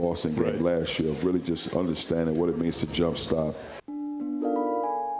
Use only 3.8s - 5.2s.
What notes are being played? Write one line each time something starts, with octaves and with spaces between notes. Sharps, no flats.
D4
B3 D4
D#4 F4 A4 A#4 D5 F5
B5
G#5